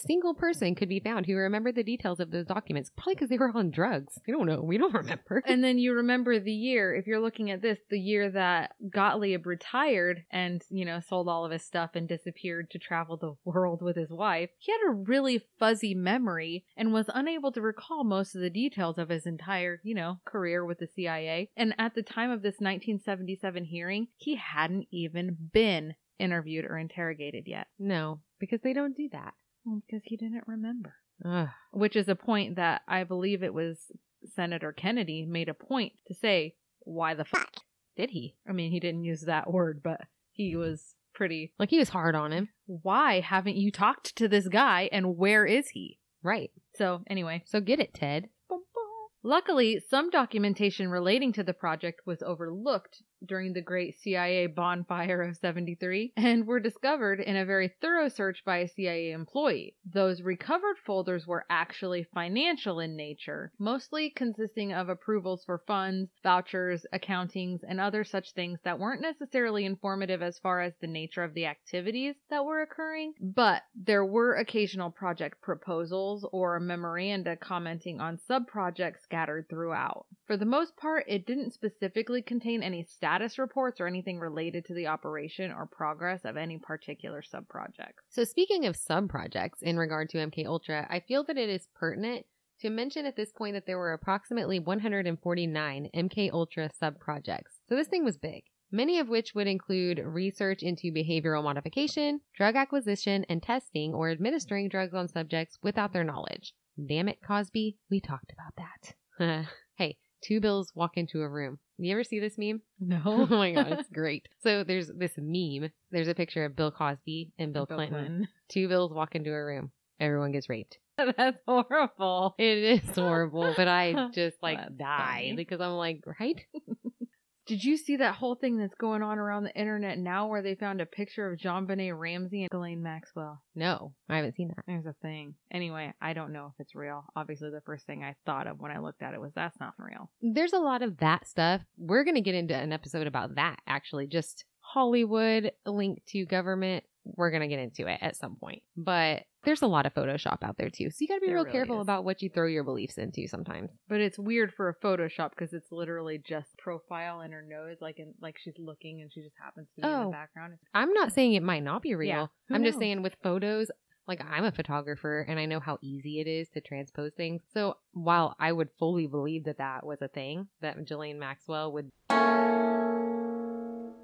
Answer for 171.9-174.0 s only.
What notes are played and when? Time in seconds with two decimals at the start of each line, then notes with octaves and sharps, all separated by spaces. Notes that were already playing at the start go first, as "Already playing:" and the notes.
172.10 A#3 C#4 E4 A4